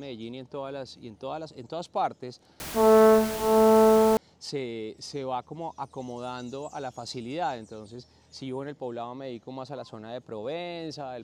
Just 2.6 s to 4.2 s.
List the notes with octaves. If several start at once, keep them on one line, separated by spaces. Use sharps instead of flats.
A3
A3